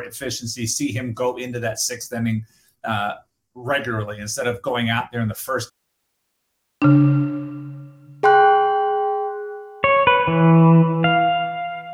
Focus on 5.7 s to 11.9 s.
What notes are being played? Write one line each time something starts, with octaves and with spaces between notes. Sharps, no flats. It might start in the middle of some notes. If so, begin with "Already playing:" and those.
C#3 D4
G#4 G5 C6 F#6
C#5
B4
E3
F5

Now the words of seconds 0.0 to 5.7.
efficiency, see him go into that sixth inning uh, regularly instead of going out there and the first